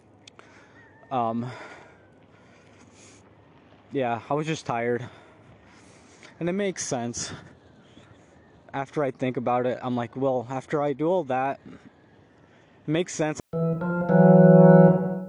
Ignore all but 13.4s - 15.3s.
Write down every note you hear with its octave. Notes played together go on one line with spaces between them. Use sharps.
E3
F3
E3 F#3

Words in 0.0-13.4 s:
um yeah, I was just tired. And it makes sense after I think about it, I'm like, well, after I do all that, makes sense.